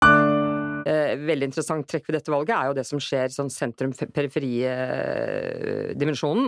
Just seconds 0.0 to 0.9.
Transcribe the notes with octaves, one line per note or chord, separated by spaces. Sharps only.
D3 A3 D4 D6 F#6